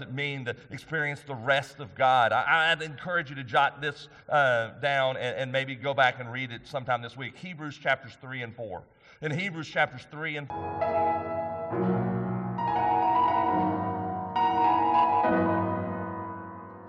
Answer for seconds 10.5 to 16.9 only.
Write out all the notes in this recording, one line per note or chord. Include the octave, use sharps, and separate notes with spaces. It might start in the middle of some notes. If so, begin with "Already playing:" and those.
Already playing: F#1 E2 C#3 G#5
E5 G#5
B1 A#2 F#3
A#5
G#5
F#5 A#5
A#5
B5
F#5 A#5
G#1 F#2 D#3
F#5 A#5
A#5
G#5 B5
G#5 B5
G#1 F#2 E3 B3 B4 D#5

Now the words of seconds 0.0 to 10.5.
it mean to experience the rest of God. I, would encourage you to jot this uh, down and, and maybe go back and read it sometime this week. Hebrews chapters 3 and 4. In Hebrews chapters 3 and